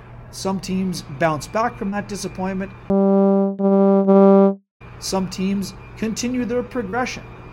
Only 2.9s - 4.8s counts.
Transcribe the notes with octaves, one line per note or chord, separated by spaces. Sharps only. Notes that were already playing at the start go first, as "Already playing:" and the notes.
Already playing: G3
G3
G3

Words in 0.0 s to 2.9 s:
Some teams bounce back from that disappointment.